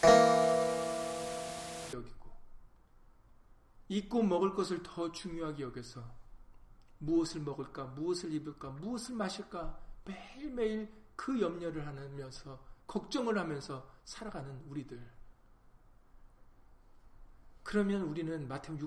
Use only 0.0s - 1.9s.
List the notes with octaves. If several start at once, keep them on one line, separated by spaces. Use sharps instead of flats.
E3 A#3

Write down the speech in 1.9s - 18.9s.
여기고 입고 먹을 것을 더 중요하게 여겨서 무엇을 먹을까, 무엇을 입을까, 무엇을 마실까 매일매일 그 염려를 하면서 걱정을 하면서 살아가는 우리들. 그러면 우리는 마태복음